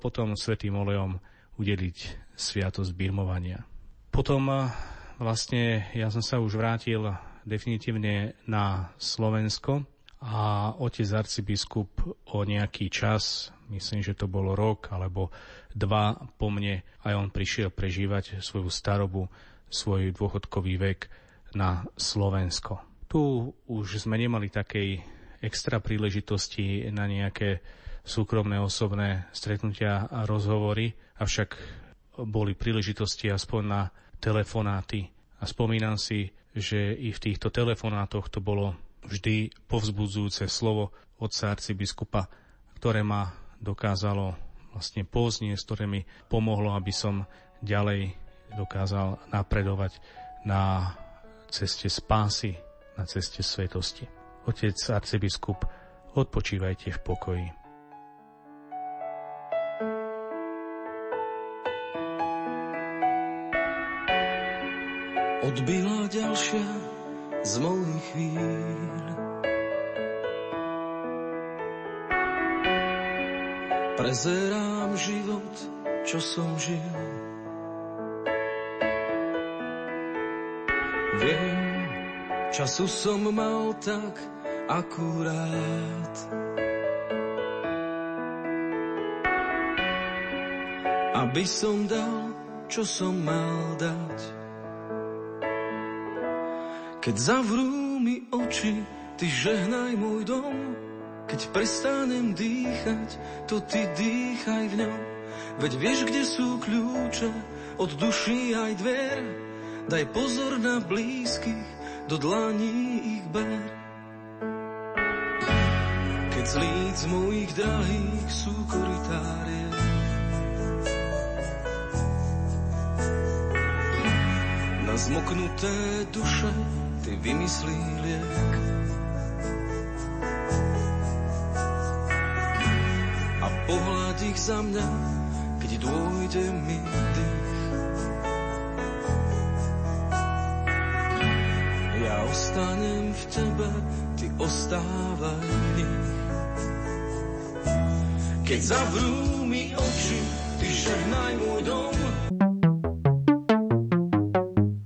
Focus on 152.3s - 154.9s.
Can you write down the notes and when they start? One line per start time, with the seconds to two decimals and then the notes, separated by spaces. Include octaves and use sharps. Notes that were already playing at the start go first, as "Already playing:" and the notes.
Already playing: F#3
152.41 G3
152.63 E3
152.84 E2
153.05 C#3
153.28 D4
153.49 A3
153.71 A#2
153.92 F3
154.13 G#2
154.35 F#3
154.57 G#2